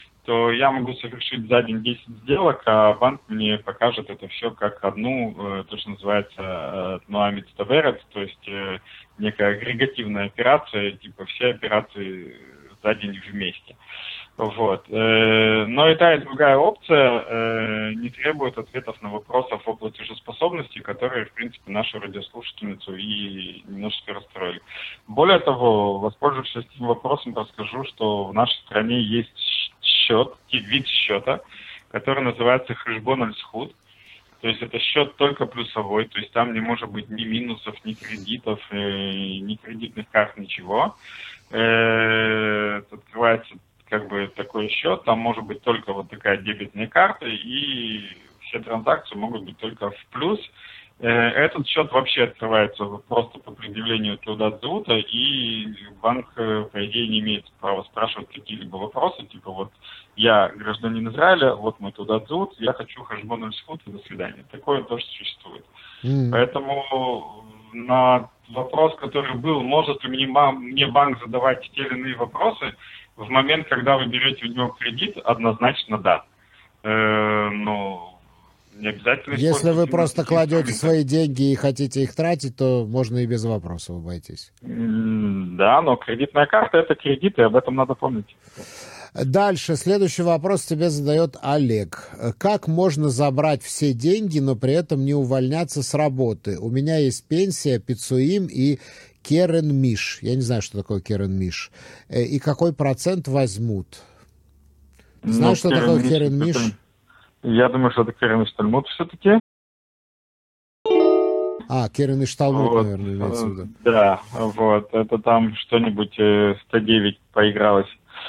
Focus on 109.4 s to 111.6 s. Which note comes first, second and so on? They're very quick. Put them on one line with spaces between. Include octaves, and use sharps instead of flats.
A4 F#4 E4 D#5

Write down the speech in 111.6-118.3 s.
А, Керен Иштальмут, вот. наверное, имеется в виду. Да, вот. Это там что-нибудь 109 э, поигралось.